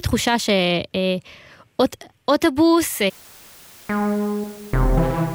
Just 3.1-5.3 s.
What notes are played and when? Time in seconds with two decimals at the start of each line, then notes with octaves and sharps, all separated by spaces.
3.89 G#3
4.73 E1 C3
4.97 E3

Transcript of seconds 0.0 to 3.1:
תחושה שאוטובוס